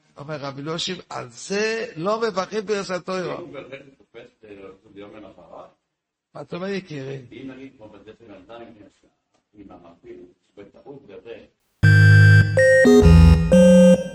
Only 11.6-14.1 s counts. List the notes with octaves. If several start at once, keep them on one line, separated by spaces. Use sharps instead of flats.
G#2 D#3 G6
C5 A#6
B3 G#4
A#1 E2 E3
F#3 C5